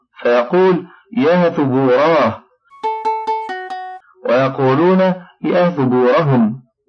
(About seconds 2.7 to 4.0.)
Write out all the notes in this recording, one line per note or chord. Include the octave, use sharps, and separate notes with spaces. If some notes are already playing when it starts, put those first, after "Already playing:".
Already playing: C#6
A4
A4
A4
F#4
F#4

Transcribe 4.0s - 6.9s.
ويقولون يا ثبورهم